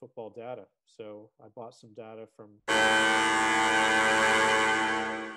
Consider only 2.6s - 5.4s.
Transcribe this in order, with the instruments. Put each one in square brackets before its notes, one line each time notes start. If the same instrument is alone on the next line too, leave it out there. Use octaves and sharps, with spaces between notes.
[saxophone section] D#2 A2